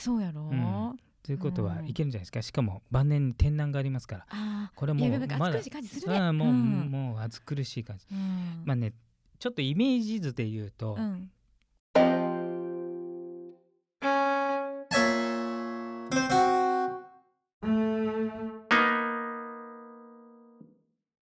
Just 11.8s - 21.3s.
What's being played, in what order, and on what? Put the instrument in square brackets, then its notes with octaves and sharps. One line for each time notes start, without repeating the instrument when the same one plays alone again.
[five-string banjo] F3 C4 G4 D#5
[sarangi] C#4
[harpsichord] A#2 C#5 E5 G#5 A5
C4 C5
C4 F#4
[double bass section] A3
[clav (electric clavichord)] A#3 B3 D#4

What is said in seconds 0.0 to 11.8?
そうやろ、うん。ということはうん。いけるんじゃないですか。しかも晩年に天難がありますから。あこれもうまだ暑苦しい感じするね。ああもう、ん。もう暑苦しい感じ。うん。まあねちょっとイメージ図で言うと、うん